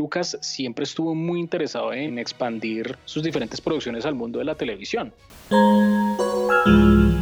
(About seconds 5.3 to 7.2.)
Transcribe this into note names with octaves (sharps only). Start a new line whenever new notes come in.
G#3 C5 A#5 G#6
F#4 B4 C#5
G#5 E6 F6 G#6
C2 G#2 E3 F3 G#3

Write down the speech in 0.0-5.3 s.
Lucas siempre estuvo muy interesado en expandir sus diferentes producciones al mundo de la televisión.